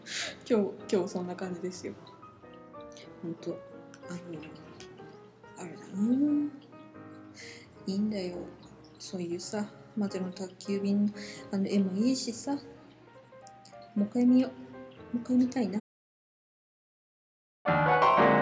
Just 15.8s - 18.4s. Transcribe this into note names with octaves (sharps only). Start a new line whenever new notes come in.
D#2 D4 D5 F#5
B4 C#5 F#5 G#5
E5 G5 A#5 C6 C#6
A#2 D3 F#3 G#3 A#3 C4